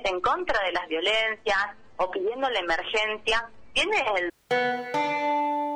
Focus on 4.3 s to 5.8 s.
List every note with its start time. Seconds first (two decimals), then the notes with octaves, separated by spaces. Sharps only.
4.51 B3
4.94 D4